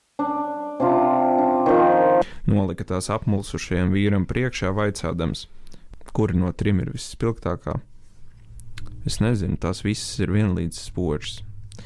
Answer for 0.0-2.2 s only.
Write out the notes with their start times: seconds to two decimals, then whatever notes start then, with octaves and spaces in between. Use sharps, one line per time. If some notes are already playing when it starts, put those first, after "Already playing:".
0.19 D4
0.80 C3 D4 F4
1.38 D4
1.66 D#3 F3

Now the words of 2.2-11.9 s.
nolika tās apmulsušajam vīram priekšā, vaicādams, kuri no trim ir visspilgtākā. Es nezinu, tās visas ir vienlīdz spožas.